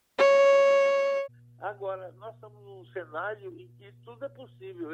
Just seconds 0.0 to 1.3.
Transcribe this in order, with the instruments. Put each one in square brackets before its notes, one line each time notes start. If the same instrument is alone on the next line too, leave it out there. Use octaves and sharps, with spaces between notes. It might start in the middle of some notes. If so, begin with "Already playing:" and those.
[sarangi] C#5